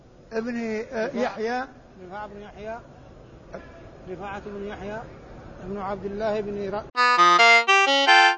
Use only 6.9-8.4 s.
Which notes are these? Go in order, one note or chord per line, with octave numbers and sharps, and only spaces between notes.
B3
F3 D#6
A#3 F5
G4
C#4
F4 A4 G5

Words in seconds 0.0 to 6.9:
ابن يحيى. رفاعة بن يحيى. رفاعة بن يحيى ابن عبد الله بن ر...